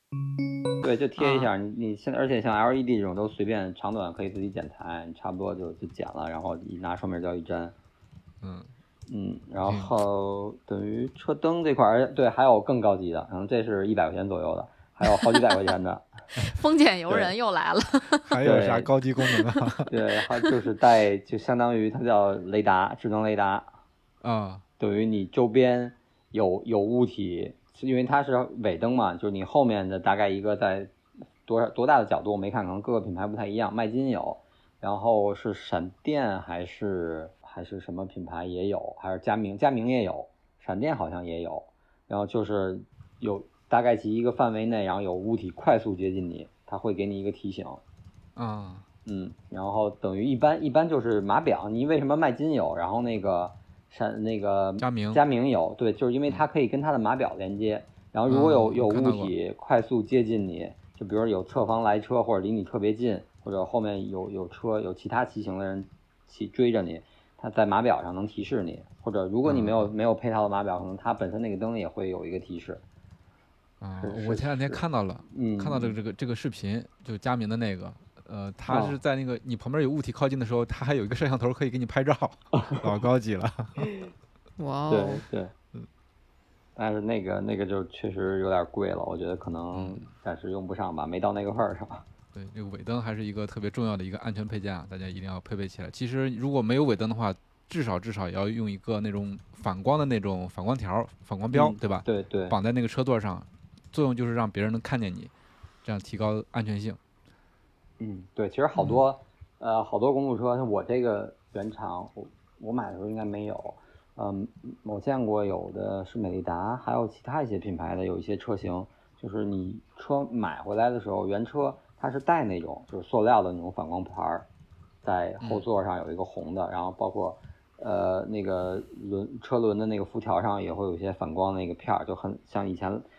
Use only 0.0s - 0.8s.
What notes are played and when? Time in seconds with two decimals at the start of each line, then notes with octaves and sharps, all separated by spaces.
0.12 C#3
0.39 C#4
0.65 C#3 B4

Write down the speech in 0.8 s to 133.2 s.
对，就贴一啊下。你你现在，而且像 LED 这种都随便长短可以自己剪裁，你差不多就就剪了，然后一拿双面胶一粘。嗯，嗯，然后等于车灯这块儿，对，还有更高级的，可能这是一百块钱左右的，还有好几百块钱的，丰俭 由人又来了，还有啥高级功能啊？对，它就是带，就相当于它叫雷达，智能雷达，啊，等于你周边有有物体，因为它是尾灯嘛，就是你后面的大概一个在多少多大的角度我没看，可能各个品牌不太一样。麦金有，然后是闪电还是还是什么品牌也有，还是佳明，佳明也有，闪电好像也有。然后就是有大概其一个范围内，然后有物体快速接近你，它会给你一个提醒。啊，嗯，然后等于一般一般就是码表，你为什么卖金有，然后那个闪那个佳明佳明有，对，就是因为它可以跟它的码表连接，然后如果有、嗯有物体快速接近你，就比如有侧方来车或者离你特别近，或者后面有有车有其他骑行的人骑追着你，它在码表上能提示你，或者如果你没有、没有配套的码表，可能它本身那个灯也会有一个提示。啊是，是我前两天看到了，嗯，看到这个这个这个视频，就佳明的那个，呃，他哦是在那个你旁边有物体靠近的时候，他还有一个摄像头可以给你拍照，老高级了。哇对对，嗯，但是那个那个就确实有点贵了，我觉得可能暂时用不上吧，没到那个份儿上。对，这个尾灯还是一个特别重要的一个安全配件啊，大家一定要配备起来。其实如果没有尾灯的话，至少至少也要用一个那种反光的那种反光条、反光标，嗯对吧？对对，绑在那个车座上，作用就是让别人能看见你，这样提高安全性。嗯，对，其实好多、呃好多公路车，像我这个原厂，我我买的时候应该没有。嗯，我见过有的是美利达，还有其他一些品牌的有一些车型，就是你车买回来的时候，原车它是带那种就是塑料的那种反光牌儿，在后座上有一个红的，然后包括呃那个轮车轮的那个辐条上也会有一些反光那个片儿，就很像以前